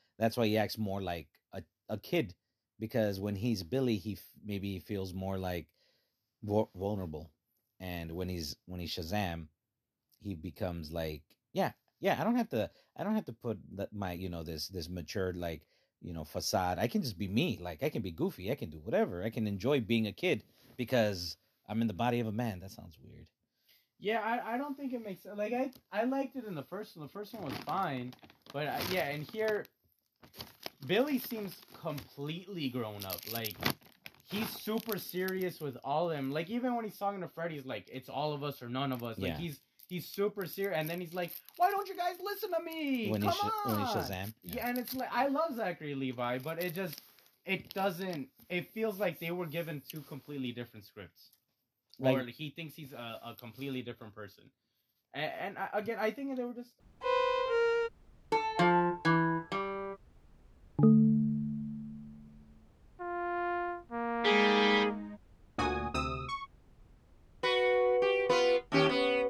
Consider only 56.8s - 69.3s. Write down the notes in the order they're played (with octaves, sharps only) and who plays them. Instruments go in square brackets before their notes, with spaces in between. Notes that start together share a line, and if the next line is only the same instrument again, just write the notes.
[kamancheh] B4 C5
A#4
[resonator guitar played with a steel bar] A4
F3
E3
G3
[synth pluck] D3 A3
[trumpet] F4
A#3
[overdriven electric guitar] G3 [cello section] G#3 D#4 [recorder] G#4
[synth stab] D2 A#2 F#4 G#5 D#6
D2 C3 D#6 E6
C#6
[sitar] F#4 B4
G4
B3 F4 B4
D#2 C#4 G4
B3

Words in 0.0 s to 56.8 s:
That's why he acts more like a, a kid because when he's Billy, he f- maybe he feels more like vul- vulnerable and when he's when he's Shazam, he becomes like yeah yeah I don't have to I don't have to put my you know this this matured like you know facade I can just be me like I can be goofy I can do whatever I can enjoy being a kid because I'm in the body of a man that sounds weird Yeah, I, I don't think it makes like I I liked it in the first one. The first one was fine, but uh, yeah, and here Billy seems completely grown up. Like he's super serious with all of them. Like even when he's talking to Freddy, he's like, "It's all of us or none of us." Like Yeah. he's he's super serious, and then he's like, "Why don't you guys listen to me? when Come he's Sh- on!" when he's Shazam Yeah. and it's like I love Zachary Levi, but it just it doesn't. It feels like they were given two completely different scripts, or he thinks he's a, a completely different person. And, and I, again, I think they were just.